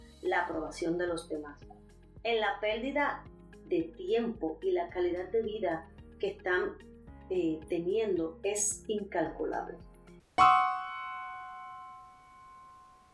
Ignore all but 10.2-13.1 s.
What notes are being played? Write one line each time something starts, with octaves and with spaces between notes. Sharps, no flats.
F#5 C6 C#6 D#6 E6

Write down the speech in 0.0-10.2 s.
la aprobación de los demás, en la pérdida de tiempo y la calidad de vida que están eh, teniendo es incalculable.